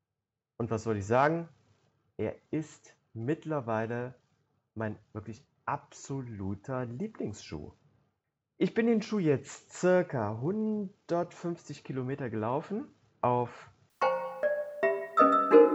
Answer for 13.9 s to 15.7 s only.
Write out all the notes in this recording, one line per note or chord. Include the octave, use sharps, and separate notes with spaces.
C5 G5 G#5 A#5 C#6
D5
G4 E5 B5
C#4 B4 D#5 D#6 E6
E6
D4 D#4 F#4 A4 A#4 C5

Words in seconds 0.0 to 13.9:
Und was soll ich sagen? Er ist mittlerweile mein wirklich absoluter Lieblingsschuh. Ich bin den Schuh jetzt circa 150 Kilometer gelaufen auf